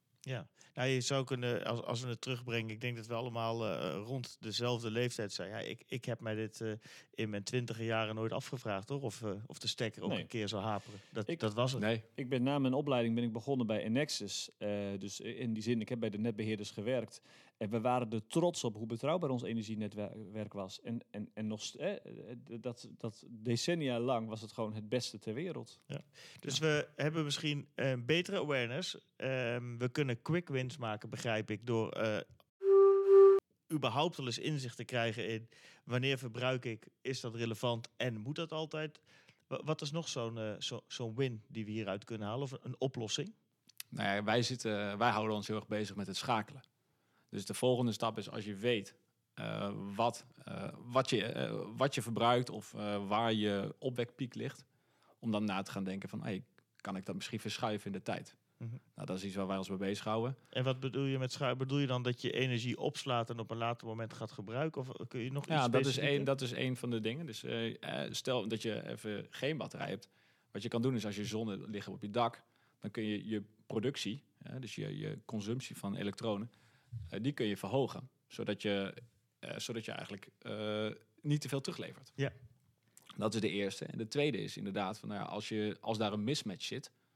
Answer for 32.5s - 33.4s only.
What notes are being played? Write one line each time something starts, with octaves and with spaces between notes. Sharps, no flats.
G4
G4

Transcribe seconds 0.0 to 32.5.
Ja, nou, je zou kunnen, als, als we het terugbrengen, ik denk dat we allemaal eh, rond dezelfde leeftijd zijn. Ja, ik, ik heb mij dit eh, in mijn twintige jaren nooit afgevraagd, hoor. Of, eh, of de stekker ook Nee. een keer zou haperen. Dat, Ik- dat was het. Nee, Ik ben na mijn opleiding ben ik begonnen bij Enexis. Eh, dus in die zin, ik heb bij de netbeheerders gewerkt. En we waren er trots op hoe betrouwbaar ons energienetwerk was. En, en, en nog eh, dat, dat decennia lang was het gewoon het beste ter wereld. Dus we hebben misschien een betere awareness. Ehm, we kunnen quick wins maken, begrijp ik, door eh,